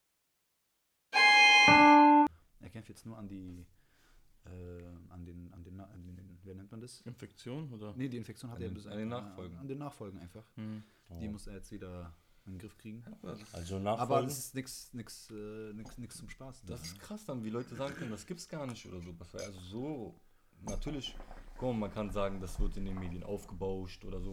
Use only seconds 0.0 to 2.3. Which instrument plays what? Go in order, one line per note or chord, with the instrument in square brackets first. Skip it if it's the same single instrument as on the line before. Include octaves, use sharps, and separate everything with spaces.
[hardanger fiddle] G#5 C6
[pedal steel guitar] D4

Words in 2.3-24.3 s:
Er kämpft jetzt nur an die, äh, an den, an den, an den, wer nennt man das? Infektion oder? Nee, die Infektion hat An er den- bis- an den Nachfolgen. An den Nachfolgen einfach. Hm. Die muss er jetzt wieder in den Griff kriegen. Also Aber nachfolgen? das ist nichts nix, äh, nix, nix zum Spaß. ne? Das ist krass dann, wie Leute sagen können, das gibt's gar nicht oder so. Also so, natürlich, guck mal, man kann sagen, das wird in den Medien aufgebauscht oder so.